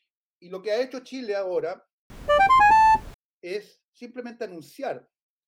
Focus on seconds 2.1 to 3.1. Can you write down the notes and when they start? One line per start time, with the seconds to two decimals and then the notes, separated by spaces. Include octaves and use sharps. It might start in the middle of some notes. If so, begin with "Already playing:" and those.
2.29 D5
2.39 G5
2.50 C6
2.60 G#5
2.70 A5